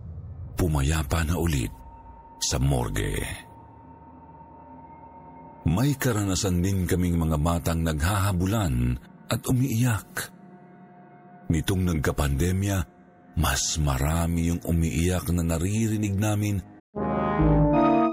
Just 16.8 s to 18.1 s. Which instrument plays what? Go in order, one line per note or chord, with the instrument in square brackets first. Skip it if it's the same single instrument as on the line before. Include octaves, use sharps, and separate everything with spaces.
[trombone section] A#1 C3 F#3 [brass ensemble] D#2 G#3
[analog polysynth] A1 D#3 [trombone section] D3 D4
[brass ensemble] A#3 [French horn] E4 [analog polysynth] D#6